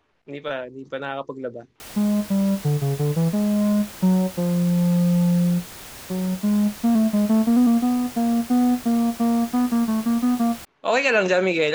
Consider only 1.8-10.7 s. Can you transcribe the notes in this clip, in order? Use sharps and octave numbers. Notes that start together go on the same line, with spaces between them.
G#3
G3
D3
C#3
D3
E3
G#3
F#3
F3
F#3
G#3
A#3
A3
G#3
A3
A#3
B3
A#3
B3
A#3
B3
A#3
A#3
B3
A#3
A3
A#3
B3
A#3